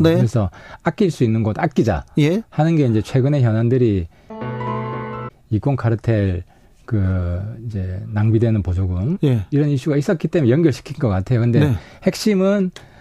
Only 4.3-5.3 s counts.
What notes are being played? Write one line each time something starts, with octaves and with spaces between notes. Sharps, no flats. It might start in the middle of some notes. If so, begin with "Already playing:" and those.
Already playing: A3
B2
B5
A3 C6
B2 C6
E6